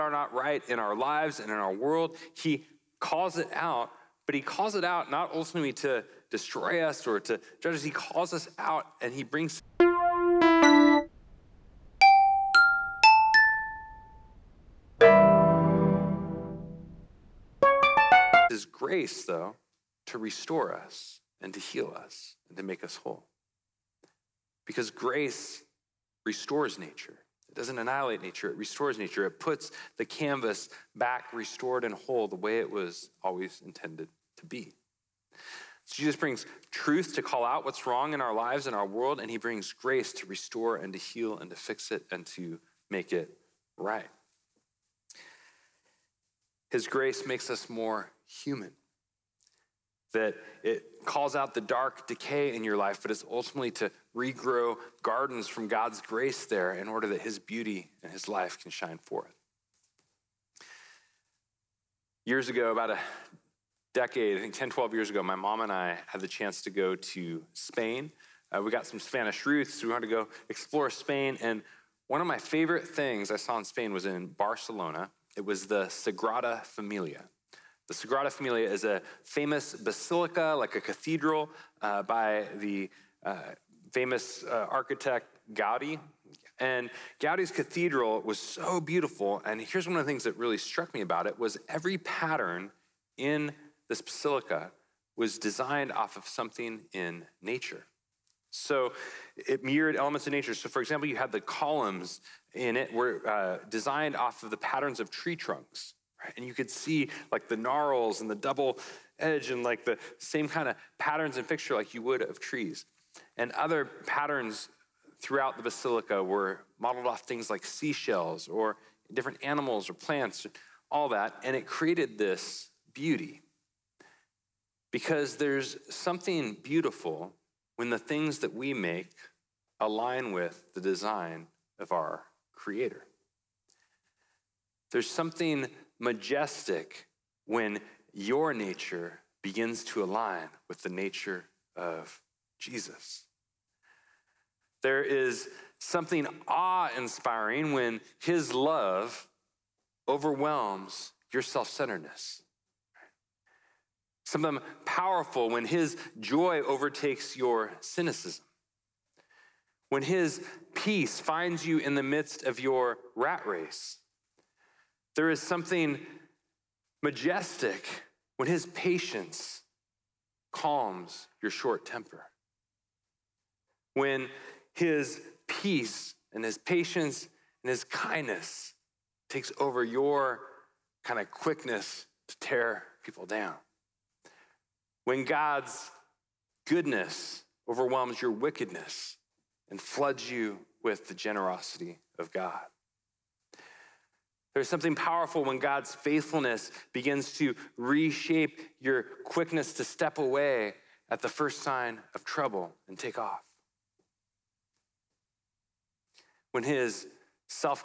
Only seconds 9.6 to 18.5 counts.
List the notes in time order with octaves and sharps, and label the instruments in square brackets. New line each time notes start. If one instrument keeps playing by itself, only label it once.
[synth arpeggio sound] F4
[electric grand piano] E4
[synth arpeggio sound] D4 B6
[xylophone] G5
F6
A5
A6
[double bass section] F#1 E3 G3 [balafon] A#4 [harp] D5 E5 B5
[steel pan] C#5
D6
A5
F#5
F5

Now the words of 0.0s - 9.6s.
are not right in our lives and in our world. He calls it out, but he calls it out not ultimately to destroy us or to judge us. He calls us out and he brings